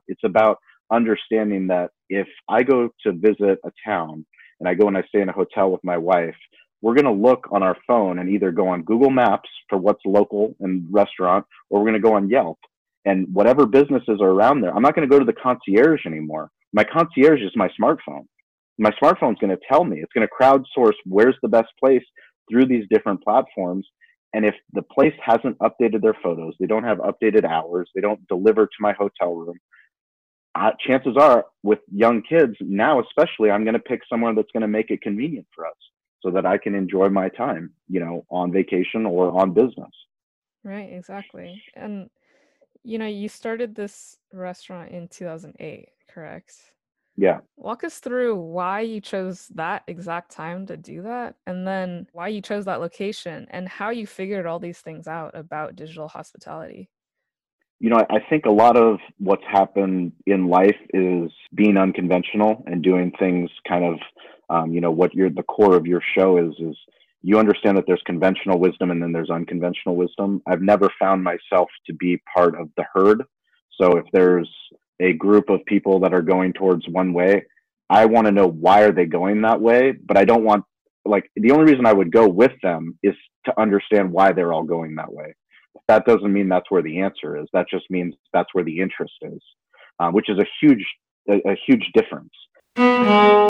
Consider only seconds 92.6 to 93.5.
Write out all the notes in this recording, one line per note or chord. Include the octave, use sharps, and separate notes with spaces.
B3
G#3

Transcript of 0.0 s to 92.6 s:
It's about understanding that if I go to visit a town and I go and I stay in a hotel with my wife, we're going to look on our phone and either go on Google Maps for what's local and restaurant, or we're going to go on Yelp and whatever businesses are around there. I'm not going to go to the concierge anymore. My concierge is my smartphone my smartphone's going to tell me. It's going to crowdsource where's the best place through these different platforms. And if the place hasn't updated their photos they don't have updated hours they don't deliver to my hotel room uh, chances are with young kids now especially i'm going to pick somewhere that's going to make it convenient for us so that i can enjoy my time you know on vacation or on business. Right exactly. And you know you started this restaurant in 2008 correct yeah. Walk us through why you chose that exact time to do that, and then why you chose that location, and how you figured all these things out about digital hospitality. You know, I think a lot of what's happened in life is being unconventional and doing things kind of, um, you know, what your the core of your show is is you understand that there's conventional wisdom and then there's unconventional wisdom. I've never found myself to be part of the herd. So if there's a group of people that are going towards one way, I want to know why are they going that way, but I don't want like the only reason I would go with them is to understand why they're all going that way. That doesn't mean that's where the answer is. That just means that's where the interest is, uh, which is a huge a, a huge difference.